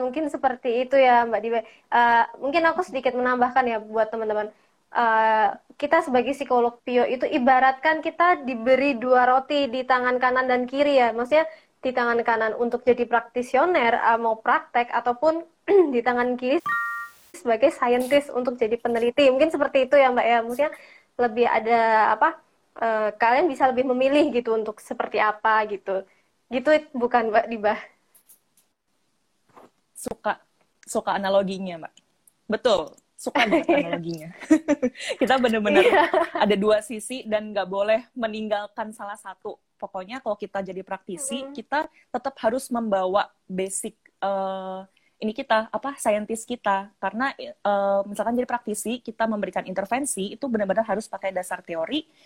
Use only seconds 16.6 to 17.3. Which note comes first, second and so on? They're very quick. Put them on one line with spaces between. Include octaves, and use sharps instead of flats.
D6 A#6 F6